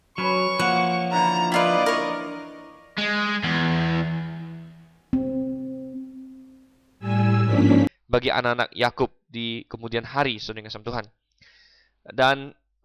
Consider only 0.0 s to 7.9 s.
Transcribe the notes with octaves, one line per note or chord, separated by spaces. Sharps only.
F#3 C#4 B4 C#5 C#6
F3 A#3 F#5
D3 E3 A#5
E4 F4 B4 D5 D#5
A#4 C#5 C#6
G#3
E2
C4
A2 G3 G#5 E6
G#2 F3 A#3 C#4 D4 B6